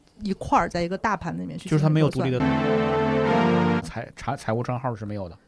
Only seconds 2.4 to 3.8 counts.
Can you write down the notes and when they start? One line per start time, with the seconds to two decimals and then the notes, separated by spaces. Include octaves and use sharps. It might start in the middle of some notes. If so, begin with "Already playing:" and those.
Already playing: E2 D3 A3 C4 A4
3.24 G2 D3 F3 A#3 A#4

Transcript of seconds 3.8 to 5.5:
财财财务账号是没有的。